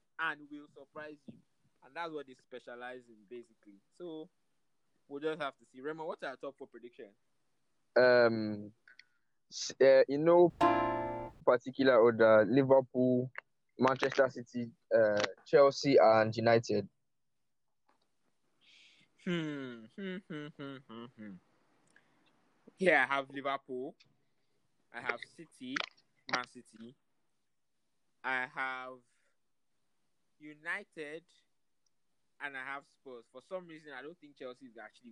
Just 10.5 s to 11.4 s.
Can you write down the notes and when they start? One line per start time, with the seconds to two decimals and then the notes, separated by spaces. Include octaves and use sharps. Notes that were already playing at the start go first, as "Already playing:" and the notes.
10.61 A#2 C4 D4 E4 F4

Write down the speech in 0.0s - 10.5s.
and will surprise you, and that's what they specialize in basically. So we'll just have to see. Remo, what's our top four prediction? um, uh, in no